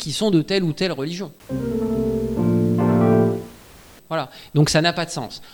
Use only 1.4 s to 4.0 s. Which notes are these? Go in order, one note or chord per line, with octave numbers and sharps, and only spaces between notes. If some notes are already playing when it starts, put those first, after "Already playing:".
C2 C3 G3 C4 C5
A#3 A#4
A3 A4
A3 A4
C2 C3 G3
A2 F3 A#3 D4 F4
A2 F3 A#3 D4 F4 G4
A3 A4
G4
E4 E5